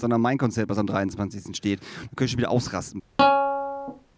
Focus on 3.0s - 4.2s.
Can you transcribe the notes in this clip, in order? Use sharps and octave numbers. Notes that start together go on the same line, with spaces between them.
C#4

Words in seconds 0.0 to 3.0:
sondern mein Konzert, was am 23. steht. Du könntest schon wieder ausrasten